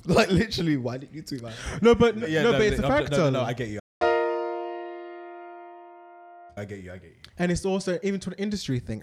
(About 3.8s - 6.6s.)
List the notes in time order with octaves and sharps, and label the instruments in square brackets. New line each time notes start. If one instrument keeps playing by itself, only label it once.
[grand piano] F4 A#4 D#5 F5